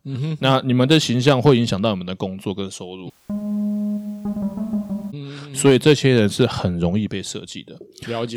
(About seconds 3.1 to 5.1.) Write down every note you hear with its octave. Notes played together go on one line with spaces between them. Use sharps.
G#3
G#3
G#3
G3
A3
G#3
G3